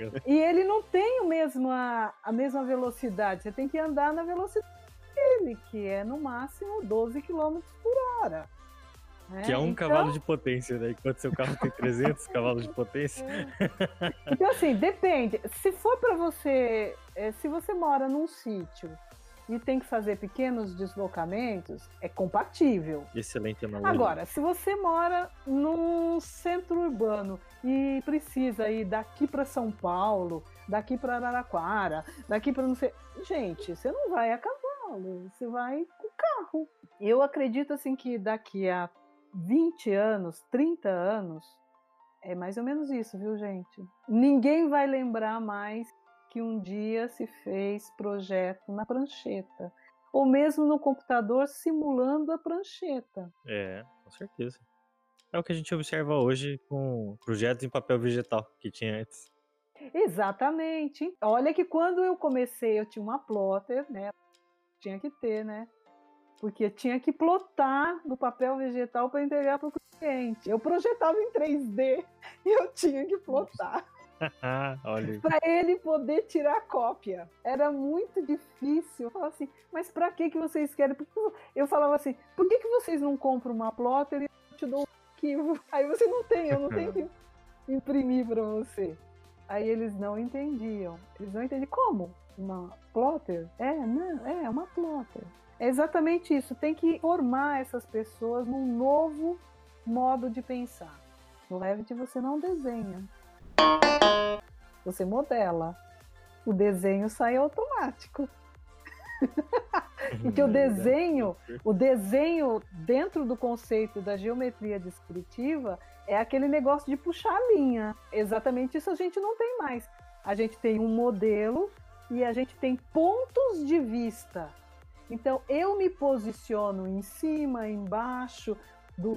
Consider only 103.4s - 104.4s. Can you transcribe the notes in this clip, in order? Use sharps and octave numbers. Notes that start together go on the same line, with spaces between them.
D#3
D4
G#3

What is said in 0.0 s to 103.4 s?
e ele não tem o mesma, a mesma velocidade, você tem que andar na velocidade dele, que é no máximo 12 km por hora. Né? Que é um Então- cavalo de potência, né? Enquanto seu carro tem 300 cavalos de potência. Então, assim, depende. Se for para você. eh, Se você mora num sítio e tem que fazer pequenos deslocamentos, é compatível. Excelente analogia. Agora, se você mora num centro urbano e precisa ir daqui para São Paulo, daqui para Araraquara, daqui para não sei. Gente, você não vai a cavalo, você vai com carro. Eu acredito assim que daqui a 20 anos, 30 anos, é mais ou menos isso, viu, gente? Ninguém vai lembrar mais que um dia se fez projeto na prancheta. Ou mesmo no computador simulando a prancheta. É, com certeza. É o que a gente observa hoje com projetos em papel vegetal que tinha antes. Exatamente. Olha que quando eu comecei, eu tinha uma plotter, né? Tinha que ter, né? Porque tinha que plotar no papel vegetal para entregar para o cliente. Eu projetava em 3D e eu tinha que plotar para ele poder tirar a cópia. Era muito difícil. Eu falava assim, mas para que que vocês querem? Eu falava assim, por que, que vocês não compram uma plotter e eu te dou um arquivo? Aí você não tem, eu não tenho que imprimir para você. Aí eles não entendiam. Eles não entendiam como uma plotter? É, não, é uma plotter. É exatamente isso. Tem que formar essas pessoas num novo modo de pensar. No Revit você não desenha,